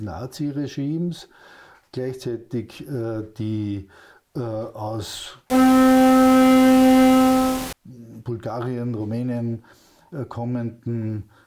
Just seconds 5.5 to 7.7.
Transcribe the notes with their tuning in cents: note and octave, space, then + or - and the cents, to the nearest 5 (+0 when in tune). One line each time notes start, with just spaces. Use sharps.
C4 -15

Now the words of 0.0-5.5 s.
Naziregimes, gleichzeitig äh, die äh, aus